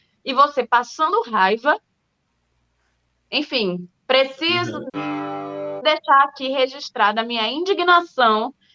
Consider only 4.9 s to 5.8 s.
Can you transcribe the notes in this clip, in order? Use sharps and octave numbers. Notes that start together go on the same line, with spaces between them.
G2 D3